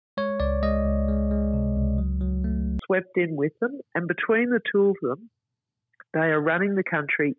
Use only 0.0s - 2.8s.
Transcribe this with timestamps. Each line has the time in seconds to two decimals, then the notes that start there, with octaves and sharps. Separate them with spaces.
0.17 G#3 C#5
0.40 C#2 D5
0.63 G#3 D#5
0.85 C#2
1.08 G#3
1.31 G#3
1.54 C3
1.76 C#2
1.98 F#3
2.21 F#3
2.44 A3